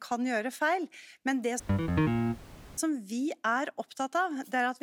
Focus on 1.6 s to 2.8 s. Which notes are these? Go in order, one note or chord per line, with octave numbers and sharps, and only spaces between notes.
G2
E3
F2
D#3
A#2